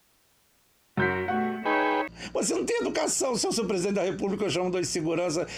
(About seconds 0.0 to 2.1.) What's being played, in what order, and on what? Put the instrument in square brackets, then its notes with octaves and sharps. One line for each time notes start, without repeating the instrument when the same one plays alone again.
[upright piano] F#2 G6 B6 [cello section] F#4 A#4
[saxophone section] B2 G3 F#4 [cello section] A3 [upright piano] F#5
[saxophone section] D#4 [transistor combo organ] G#4 B4 G5 [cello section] C#5 E5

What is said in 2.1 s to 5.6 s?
Você não tem educação. Se eu sou presidente da República, eu chamo dois de segurança.